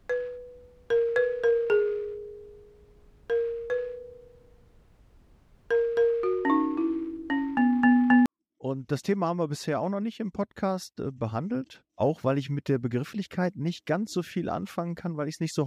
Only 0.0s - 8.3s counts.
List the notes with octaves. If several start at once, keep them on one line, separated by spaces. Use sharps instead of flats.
B4
A#4
B4
A#4
G#4
A#4
B4
A#4
A#4
F#4
C#4
D#4
E4
C#4
B3
B3
B3